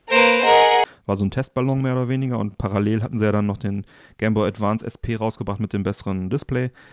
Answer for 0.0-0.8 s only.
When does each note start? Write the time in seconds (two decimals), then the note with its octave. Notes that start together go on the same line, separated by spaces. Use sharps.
0.10 A#3 B4 C5 A#5 D7
0.45 G#4 A#4 D#5 F#5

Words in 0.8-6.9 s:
War so ein Testballon mehr oder weniger und parallel hatten sie ja dann noch den Gameboy Advance SP rausgebracht mit dem besseren Display